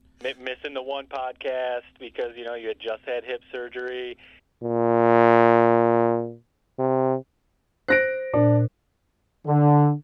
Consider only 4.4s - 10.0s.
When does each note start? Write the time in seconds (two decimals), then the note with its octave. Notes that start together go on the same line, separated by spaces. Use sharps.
4.63 A#2
6.79 C3
7.88 C5 F#6 A#6 D7
8.34 A#2 D4
9.47 D3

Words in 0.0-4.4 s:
missing the one podcast because, you know, you had just had hip surgery